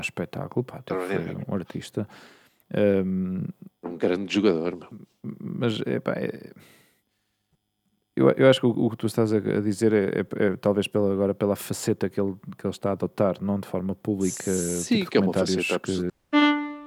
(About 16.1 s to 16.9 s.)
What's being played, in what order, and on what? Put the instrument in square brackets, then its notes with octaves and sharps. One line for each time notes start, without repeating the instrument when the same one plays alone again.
[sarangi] D4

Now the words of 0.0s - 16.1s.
espetáculo, pá, Extraordinário. um artista. Ehm, Um grande jogador. meu. mas é, pá, é- eu, eu acho que o, o que tu estás a, dizer é, é- é talvez pela, agora pela faceta que ele, que ele está a adotar, não de forma pública, Sim, tipo que é uma faceta que